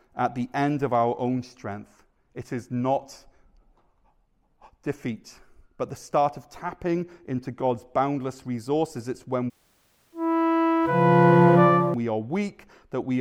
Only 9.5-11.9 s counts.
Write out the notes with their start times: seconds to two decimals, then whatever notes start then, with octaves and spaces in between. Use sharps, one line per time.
10.15 E4
10.87 C#3 F3 B4
11.57 D5